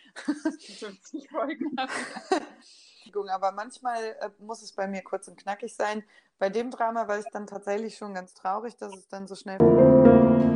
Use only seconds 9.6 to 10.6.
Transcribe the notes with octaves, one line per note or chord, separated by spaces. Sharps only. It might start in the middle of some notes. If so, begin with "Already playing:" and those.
Already playing: F2 D3 F3 A3 A#3 E4 A#4
C4 C5
A#3 A#4